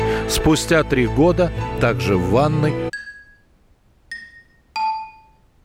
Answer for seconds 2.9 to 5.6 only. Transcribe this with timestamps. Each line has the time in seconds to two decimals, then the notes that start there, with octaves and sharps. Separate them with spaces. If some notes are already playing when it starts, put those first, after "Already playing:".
2.93 G#6
4.12 A#6
4.76 A5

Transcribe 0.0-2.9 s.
Спустя три года, также в ванной,